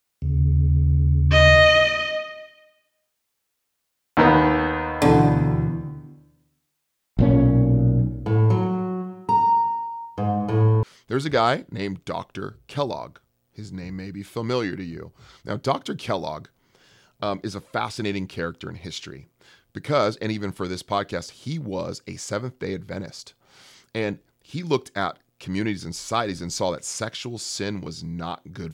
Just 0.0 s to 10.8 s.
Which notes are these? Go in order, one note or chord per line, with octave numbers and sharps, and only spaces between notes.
D#2 C#3
D#5
D#2 D#3 B3
D2 B2 D3 E3
B1 A#2 C#4
A2
F#3
A#5
G#2
A2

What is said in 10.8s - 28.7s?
There's a guy named Dr. Kellogg. His name may be familiar to you. Now, Dr. Kellogg um, is a fascinating character in history because, and even for this podcast, he was a Seventh day Adventist. And he looked at communities and societies and saw that sexual sin was not good